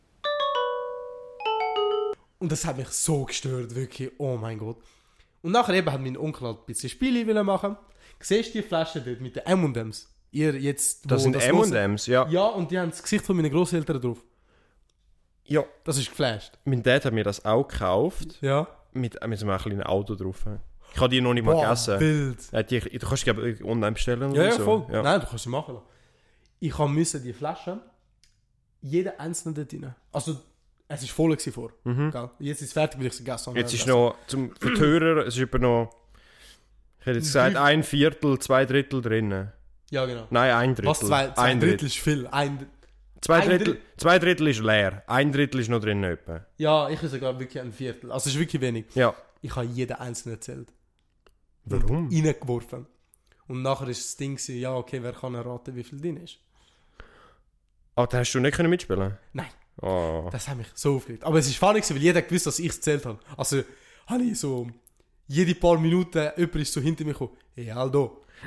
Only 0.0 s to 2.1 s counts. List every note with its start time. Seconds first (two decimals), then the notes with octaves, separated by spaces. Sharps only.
0.24 D5 D6
0.40 C#5 C#6
0.55 B4 B5
1.40 G#5
1.45 A4 A5
1.60 F#5
1.76 G#4
1.91 A4